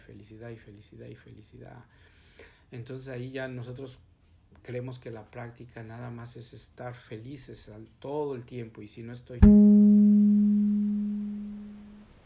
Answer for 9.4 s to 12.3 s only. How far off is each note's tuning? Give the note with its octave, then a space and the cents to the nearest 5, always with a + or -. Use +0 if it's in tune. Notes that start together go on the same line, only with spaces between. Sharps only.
G#3 -5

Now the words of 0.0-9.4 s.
felicidad y felicidad y felicidad. Entonces ahí ya nosotros creemos que la práctica nada más es estar felices todo el tiempo y si no estoy